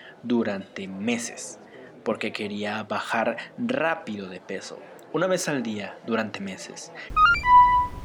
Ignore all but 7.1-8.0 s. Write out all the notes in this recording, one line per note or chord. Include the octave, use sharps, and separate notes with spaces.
D#6
F6
D7
B5